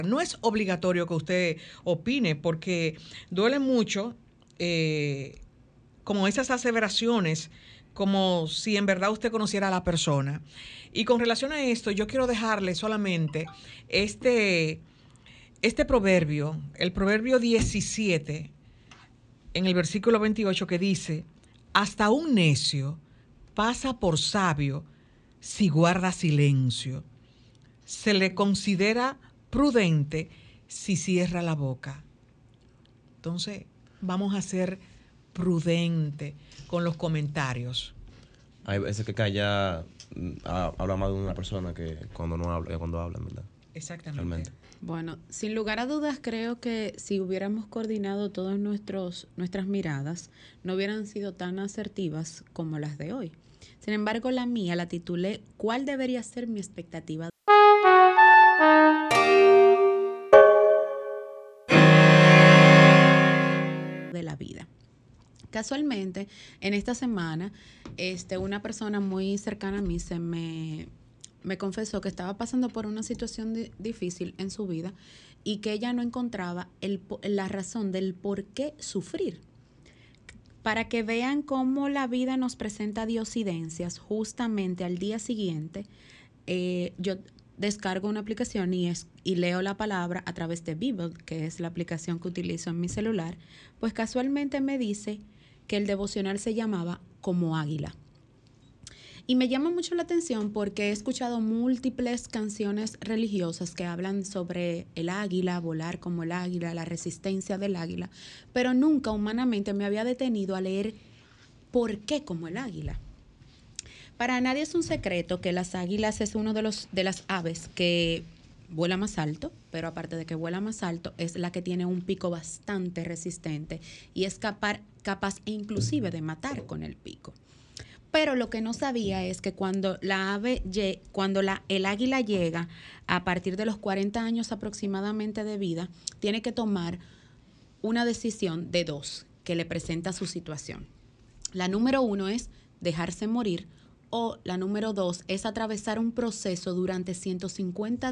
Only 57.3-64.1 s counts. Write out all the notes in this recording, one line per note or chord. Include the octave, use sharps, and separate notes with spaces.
G#4
F#4
A5
D#4
A#3 G4
G#4 C#5 D#5 G#5 C#6
D#3 F#3 C4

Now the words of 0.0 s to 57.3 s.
No es obligatorio que usted opine porque duele mucho eh, como esas aseveraciones, como si en verdad usted conociera a la persona. Y con relación a esto, yo quiero dejarle solamente este, este proverbio, el proverbio 17, en el versículo 28, que dice, hasta un necio pasa por sabio, si guarda silencio. Se le considera prudente si cierra la boca. Entonces, vamos a ser prudente con los comentarios. Hay veces que calla mm, habla más de una persona que cuando no habla, cuando habla, ¿verdad? Exactamente. Bueno, sin lugar a dudas creo que si hubiéramos coordinado todas nuestras miradas, no hubieran sido tan asertivas como las de hoy. Sin embargo, la mía la titulé ¿Cuál debería ser mi expectativa